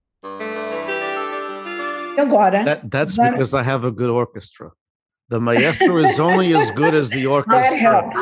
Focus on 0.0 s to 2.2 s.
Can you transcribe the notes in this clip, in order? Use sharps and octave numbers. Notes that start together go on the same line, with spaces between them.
G2
A3
G2
E3
G4
D4
A4
D4
G3
F4
D4
F4